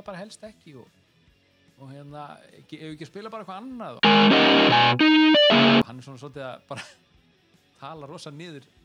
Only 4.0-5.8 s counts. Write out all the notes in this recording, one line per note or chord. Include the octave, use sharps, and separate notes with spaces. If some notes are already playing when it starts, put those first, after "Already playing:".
G#3 A#4 G#5
C#4 D#4 G4 A#4 D#5 F#5
B2 A#4 G#5
D#4
D5
C#3 F#3 A#3 G#4 E5